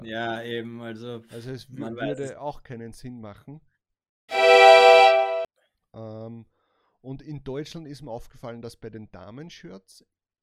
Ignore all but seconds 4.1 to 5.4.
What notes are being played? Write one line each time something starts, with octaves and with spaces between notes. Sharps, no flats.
G4 B4 E5 G5